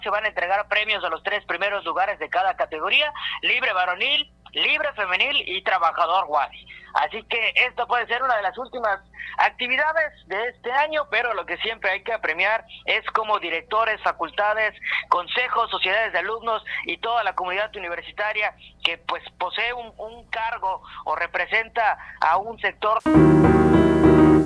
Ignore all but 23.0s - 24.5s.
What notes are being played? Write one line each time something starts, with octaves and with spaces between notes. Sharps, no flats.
D#4
D#2 D#3 F#3 E4
D#2 D#3 F#3
D#2 D#3 F#3 E4
D#2 D#3 F#3 E4
D#4
F#4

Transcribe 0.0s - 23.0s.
se van a entregar premios a los tres primeros lugares de cada categoría, libre varonil, libre femenil y trabajador Wadi. Así que esto puede ser una de las últimas actividades de este año, pero lo que siempre hay que apremiar es como directores, facultades, consejos, sociedades de alumnos y toda la comunidad universitaria que pues posee un, cargo o representa a un sector